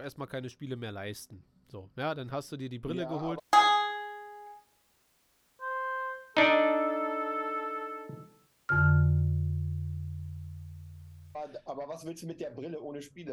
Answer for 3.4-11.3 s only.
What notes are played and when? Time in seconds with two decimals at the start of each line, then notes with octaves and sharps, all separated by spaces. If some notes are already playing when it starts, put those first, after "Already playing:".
3.53 G#4
5.61 C5
6.37 D4 D#4 A4
8.69 F2 D3 F6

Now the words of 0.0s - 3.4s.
erstmal keine Spiele mehr leisten. So, ja, dann hast du dir die Brille ja, geholt.